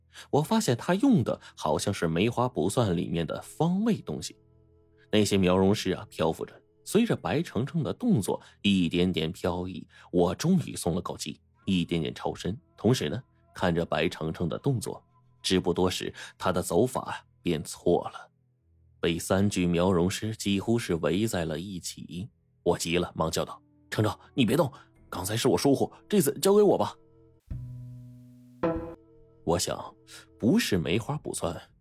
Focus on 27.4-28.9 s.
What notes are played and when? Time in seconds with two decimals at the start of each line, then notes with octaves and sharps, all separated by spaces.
27.51 B2
28.63 E3
28.75 D#3